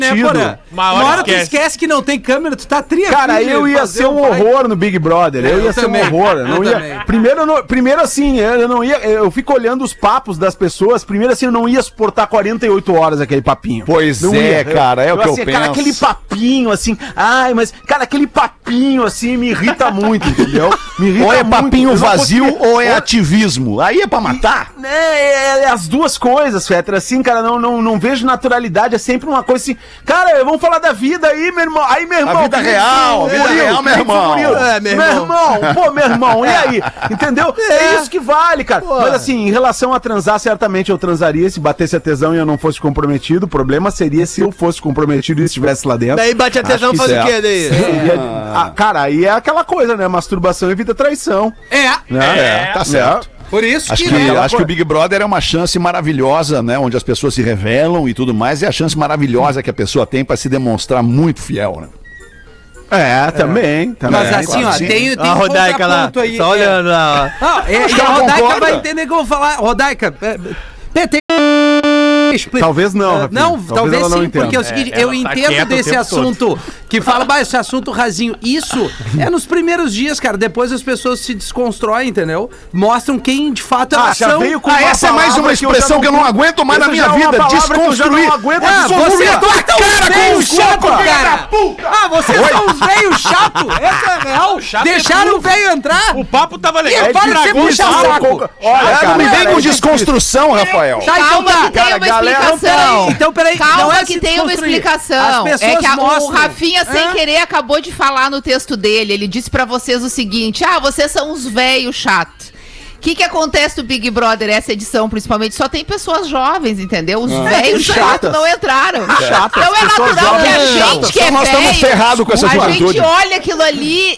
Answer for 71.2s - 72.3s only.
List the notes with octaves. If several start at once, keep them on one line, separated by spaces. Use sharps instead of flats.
E4
D4
D4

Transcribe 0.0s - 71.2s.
né. Porã? Uma Uma hora hora tu esquece. que não tem câmera, tu tá tria. Cara, eu ia ser um pai. horror no Big Brother. Eu, Eu ia ser também. um horror. Eu não Eu ia... também. Primeiro, eu não- primeiro assim, eu não ia. Eu fico olhando os papos das pessoas. Primeiro assim, eu não ia suportar 48 horas aquele papinho. Pois Não é, ia. cara, é o que eu assim, Cara, penso. aquele papinho assim. Ai, mas, cara, aquele papinho assim me irrita muito, entendeu? Me irrita Ou é papinho Eu vazio ou é ativismo. Aí é pra matar. É, é, é as duas coisas, Fetra. Assim, cara, não, não, não vejo naturalidade. É sempre uma coisa assim. Cara, vamos falar da vida aí, meu irmão. Aí, meu irmão. vida que- real, a vida Murilo, real, meu irmão. É, meu meu irmão. irmão. Pô, meu irmão, e aí? Entendeu? É, isso que vale, cara. Mas assim, em relação a transar, certamente eu transaria se batesse a tesão e eu não fosse comprometido. O problema seria se eu fosse comprometido e estivesse lá dentro. Daí bate a tesão que faz o quê daí? Seria- Ah, cara, aí é aquela coisa, né? Masturbação evita traição. É, Né? É, tá certo. por isso Acho que, que, né, acho que o Big Brother é uma chance maravilhosa, né? Onde as pessoas se revelam e tudo mais. É a chance maravilhosa que a pessoa tem pra se demonstrar muito fiel, né? É, também. também. Mas assim, claro ó, tem, tem A um Rodaica lá, aí. só é. olhando lá. ó. Não, é, e a Rodaica concorda. vai entender que eu vou falar. Rodaica, é, PT,